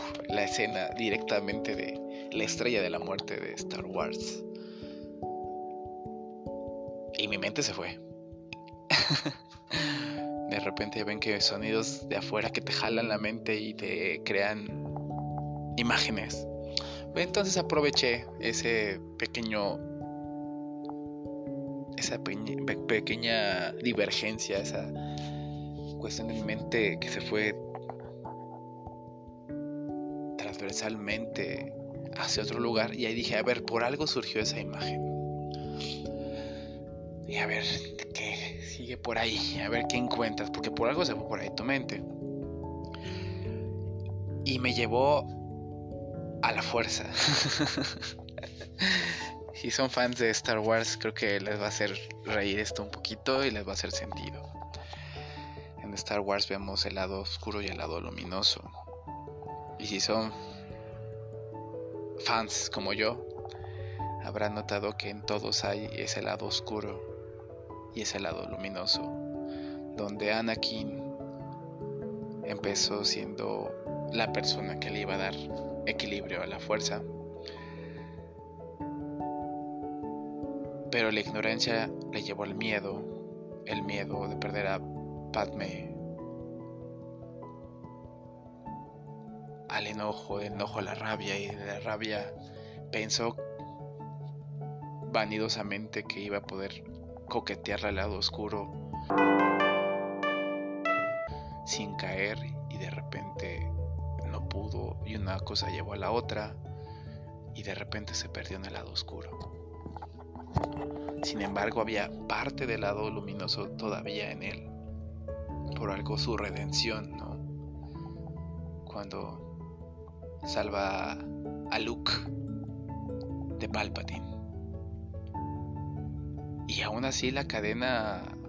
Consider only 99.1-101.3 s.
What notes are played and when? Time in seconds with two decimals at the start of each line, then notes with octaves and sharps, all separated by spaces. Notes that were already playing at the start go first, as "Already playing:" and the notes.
Already playing: G2 D3 F3
99.18 B4
99.39 C5
99.60 D5
100.23 D5
100.85 E5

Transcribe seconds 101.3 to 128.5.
sin caer y de repente no pudo y una cosa llevó a la otra y de repente se perdió en el lado oscuro. Sin embargo, había parte del lado luminoso todavía en él. Por algo su redención, ¿no? Cuando salva a Luke de Palpatine. Y aún así la cadena